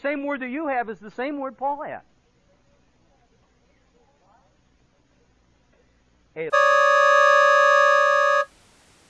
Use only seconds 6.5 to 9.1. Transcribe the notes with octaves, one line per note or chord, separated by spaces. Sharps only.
C#5 D5 D#6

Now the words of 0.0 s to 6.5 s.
same word that you have is the same word Paul had. A